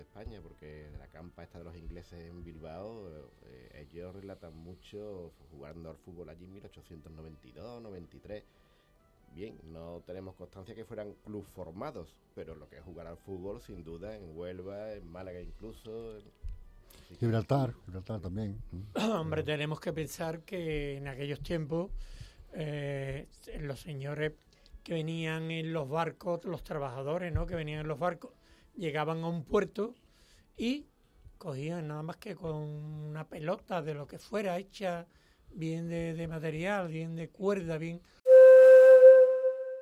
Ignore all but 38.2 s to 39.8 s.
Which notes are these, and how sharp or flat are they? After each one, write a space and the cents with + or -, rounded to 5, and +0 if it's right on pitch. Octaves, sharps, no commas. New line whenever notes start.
C5 -15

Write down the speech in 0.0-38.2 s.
España, porque la campa esta de los ingleses en Bilbao, eh, ellos relatan mucho jugando al fútbol allí en 1892, 93 bien, no tenemos constancia que fueran club formados, pero lo que es jugar al fútbol, sin duda, en Huelva, en Málaga incluso. Gibraltar, Gibraltar también. Hombre, tenemos que pensar que en aquellos tiempos eh, los señores que venían en los barcos, los trabajadores ¿no? que venían en los barcos, llegaban a un puerto y cogían nada más que con una pelota de lo que fuera hecha bien de material, bien de cuerda, bien